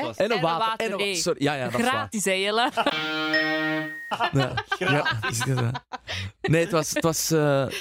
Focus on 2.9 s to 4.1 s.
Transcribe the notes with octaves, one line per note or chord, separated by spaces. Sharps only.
D#3
A#6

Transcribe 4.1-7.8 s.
Ja, ja, is dat, eh. nee, het was, het was eh,